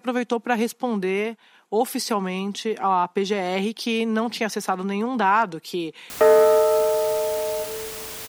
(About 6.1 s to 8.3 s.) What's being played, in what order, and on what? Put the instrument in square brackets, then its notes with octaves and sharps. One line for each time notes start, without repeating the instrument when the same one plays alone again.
[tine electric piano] A4 D#5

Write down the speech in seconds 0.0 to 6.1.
aproveitou para responder oficialmente à PGR que não tinha acessado nenhum dado, que